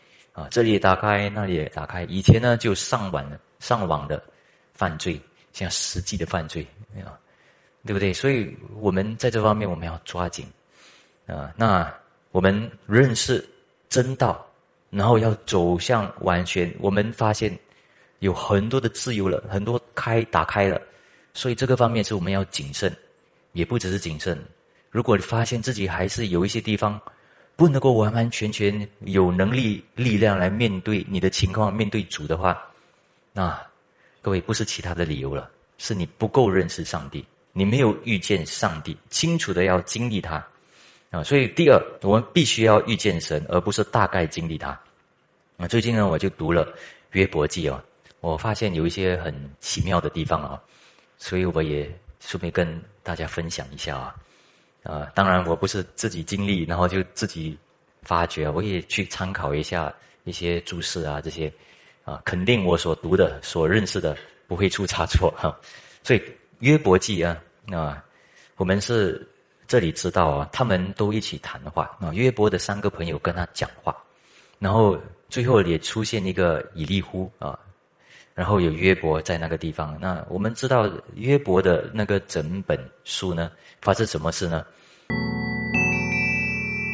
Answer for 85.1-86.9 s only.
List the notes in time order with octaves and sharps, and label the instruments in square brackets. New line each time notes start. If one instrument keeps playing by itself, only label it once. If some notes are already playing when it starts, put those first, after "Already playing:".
Already playing: [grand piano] E2 B2 F#3 A3 [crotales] B6
[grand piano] E2 B2 F#3 A3 [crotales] E7
[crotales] D7
D7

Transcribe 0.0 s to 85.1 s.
啊这里打开，那里也打开，以前呢就上网上网的犯罪，像实际的犯罪啊，对不对？所以我们在这方面我们要抓紧啊。那我们认识真道，然后要走向完全，我们发现。有很多的自由了，很多开打开了，所以这个方面是我们要谨慎，也不只是谨慎。如果你发现自己还是有一些地方不能够完完全全有能力、力量来面对你的情况，面对主的话，那各位不是其他的理由了，是你不够认识上帝，你没有遇见上帝，清楚的要经历他啊。所以第二，我们必须要遇见神，而不是大概经历他。啊，最近呢，我就读了约伯记啊。我发现有一些很奇妙的地方啊，所以我也顺便跟大家分享一下啊。啊，当然我不是自己经历，然后就自己发掘，我也去参考一下一些注释啊，这些啊，肯定我所读的、所认识的不会出差错哈。所以约伯记啊，啊，我们是这里知道啊，他们都一起谈话啊，约伯的三个朋友跟他讲话，然后最后也出现一个以利乎啊。然后有约伯在那个地方，那我们知道约伯的那个整本书呢，发生什么事呢？